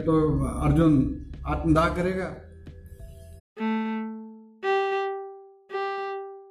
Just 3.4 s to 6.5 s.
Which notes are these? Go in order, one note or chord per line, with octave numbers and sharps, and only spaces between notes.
A3
G4
G4